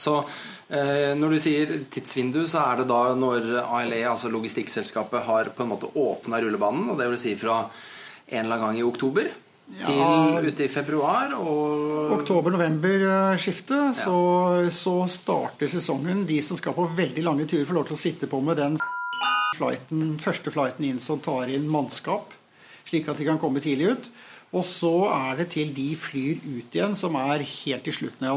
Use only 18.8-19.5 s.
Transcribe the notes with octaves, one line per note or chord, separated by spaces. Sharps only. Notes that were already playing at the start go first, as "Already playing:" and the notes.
Already playing: B5 F6
F#7
G#5 D#6 F#6 F7